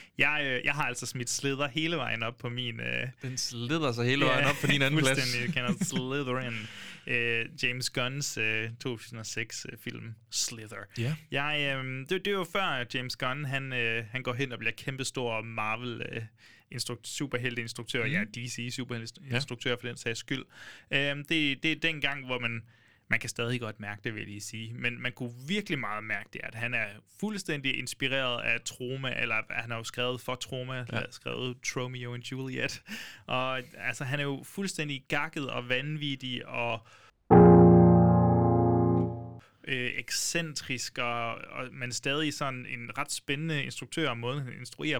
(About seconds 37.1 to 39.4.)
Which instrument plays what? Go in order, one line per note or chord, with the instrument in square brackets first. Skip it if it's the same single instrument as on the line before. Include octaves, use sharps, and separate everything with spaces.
[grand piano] F2 A#2 F3 G#4 G5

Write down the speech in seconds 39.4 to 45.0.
øh, ekscentrisk, og, og, men stadig sådan en ret spændende instruktør, og måden han instruerer